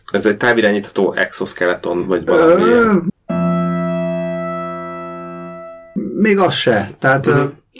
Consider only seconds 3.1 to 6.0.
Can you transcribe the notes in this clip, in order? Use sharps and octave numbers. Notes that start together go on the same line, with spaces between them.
F2 E5